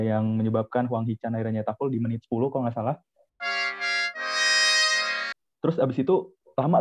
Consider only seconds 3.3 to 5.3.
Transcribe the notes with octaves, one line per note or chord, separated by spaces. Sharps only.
G3 C#4 G4 C#5 F5
C#5 F5
A#3 C#4 G4 C5 D#5
G3 A#3 C#4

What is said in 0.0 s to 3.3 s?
yang menyebabkan Huang Hichan akhirnya nyetak gol di menit 10 kalau nggak salah.